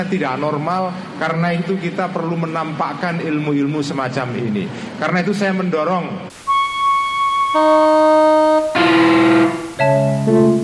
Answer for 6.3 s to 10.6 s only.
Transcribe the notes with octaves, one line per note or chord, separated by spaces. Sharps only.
C#6
D#4
E3 F4
C#3 G#3 C#5 E5 A5
A3 F4